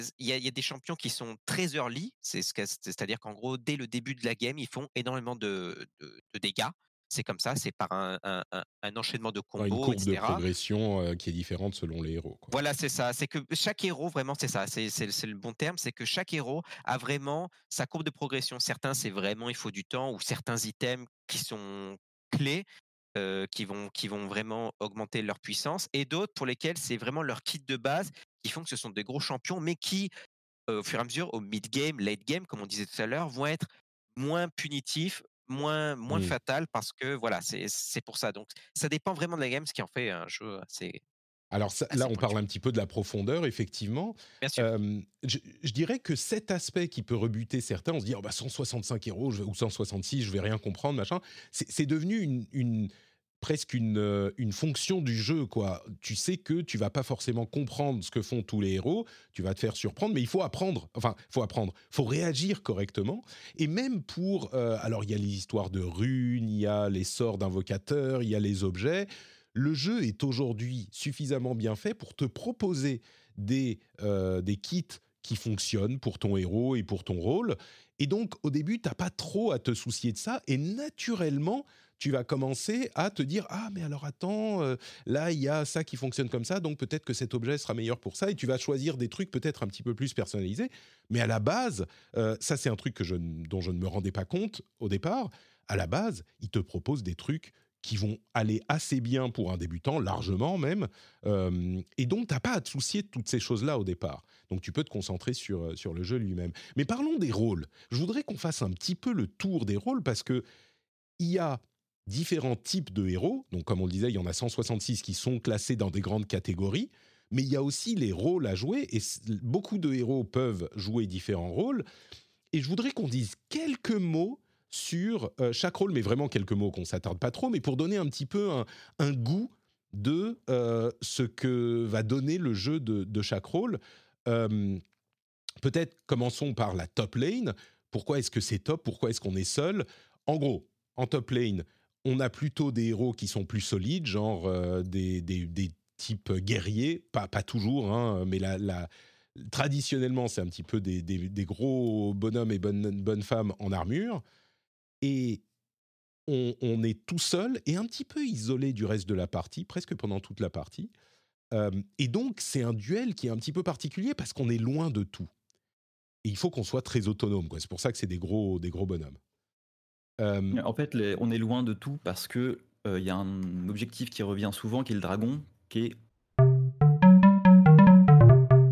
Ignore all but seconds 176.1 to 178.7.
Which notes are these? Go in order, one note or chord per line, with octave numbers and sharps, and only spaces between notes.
C3
D3
F#3
G3
F#3
D#3
G3
F#3
D3
A#2
C3
C3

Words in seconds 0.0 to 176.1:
il y, y, a des champions qui sont très early, c'est-à-dire qu'en gros, dès le début de la game, ils font énormément de, de, de dégâts c'est comme ça, c'est par un, enchaînement de combos, Une courbe de progression euh, qui est différente selon les héros. Voilà, c'est ça. C'est que chaque héros, vraiment, c'est ça. C'est le bon terme. C'est que chaque héros a vraiment sa courbe de progression. Certains, c'est vraiment, il faut du temps, ou certains items qui sont clés, euh, qui, vont, qui vont vraiment augmenter leur puissance, et d'autres pour lesquels c'est vraiment leur kit de base, qui font que ce sont des gros champions, mais qui, euh, au fur et à mesure, au mid-game, late-game, comme on disait tout à l'heure, vont être moins punitifs, moins, moins fatal parce que voilà, c'est pour ça. Donc, ça dépend vraiment de la game, ce qui en fait un jeu assez. Alors là, on parle un petit peu de la profondeur, effectivement. Bien sûr. je, dirais que cet aspect qui peut rebuter certains, on se dit oh bah 165 héros ou 166, je vais rien comprendre, machin. C'est devenu une, une presque une, euh, une, fonction du jeu, quoi. Tu sais que tu vas pas forcément comprendre ce que font tous les héros, tu vas te faire surprendre, mais il faut apprendre. Enfin, faut apprendre, faut réagir correctement. Et même pour, euh, alors il y a les histoires de runes, il y a les sorts d'invocateurs, il y a les objets. Le jeu est aujourd'hui suffisamment bien fait pour te proposer des, euh, des kits qui fonctionnent pour ton héros et pour ton rôle. Et donc, au début, tu n'as pas trop à te soucier de ça. Et naturellement, tu vas commencer à te dire ah mais alors attends euh, là il y a ça qui fonctionne comme ça donc peut-être que cet objet sera meilleur pour ça et tu vas choisir des trucs peut-être un petit peu plus personnalisés mais à la base euh, ça c'est un truc que je, dont je ne me rendais pas compte au départ à la base il te propose des trucs qui vont aller assez bien pour un débutant, largement même. Euh, et donc, tu n'as pas à te soucier de toutes ces choses-là au départ. Donc, tu peux te concentrer sur, sur le jeu lui-même. Mais parlons des rôles. Je voudrais qu'on fasse un petit peu le tour des rôles parce que il y a différents types de héros. Donc, comme on le disait, il y en a 166 qui sont classés dans des grandes catégories. Mais il y a aussi les rôles à jouer et beaucoup de héros peuvent jouer différents rôles. Et je voudrais qu'on dise quelques mots sur euh, chaque rôle, mais vraiment quelques mots qu'on s'attarde pas trop, mais pour donner un petit peu un, goût de euh, ce que va donner le jeu de, chaque rôle. Euh, peut-être commençons par la top lane. Pourquoi est-ce que c'est top? Pourquoi est-ce qu'on est seul? En gros, en top lane, on a plutôt des héros qui sont plus solides, genre euh, des, types guerriers, pas, toujours, hein, mais traditionnellement, c'est un petit peu des, gros bonhommes et bonnes, bonnes femmes en armure. Et on, est tout seul et un petit peu isolé du reste de la partie, presque pendant toute la partie. Euh, et donc, c'est un duel qui est un petit peu particulier parce qu'on est loin de tout. Et il faut qu'on soit très autonome. C'est pour ça que c'est des gros, des gros bonhommes. Euh, en fait, on est loin de tout parce que il euh, y a un objectif qui revient souvent, qui est le dragon, qui est